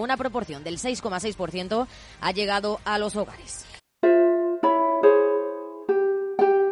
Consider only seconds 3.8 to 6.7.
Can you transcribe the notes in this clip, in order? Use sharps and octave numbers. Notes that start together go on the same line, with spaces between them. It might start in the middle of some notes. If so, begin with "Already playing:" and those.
F4 C5 E5
E4 C#5 B5
E4 G#4 C5 C#5
G4
G4 G5